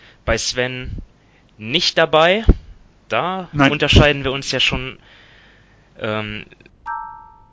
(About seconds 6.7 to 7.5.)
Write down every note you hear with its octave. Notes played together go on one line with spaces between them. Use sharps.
A5 A#5 D6 E6 G6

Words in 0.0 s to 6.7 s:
Bei Sven nicht dabei. Da Nein. unterscheiden wir uns ja schon ähm,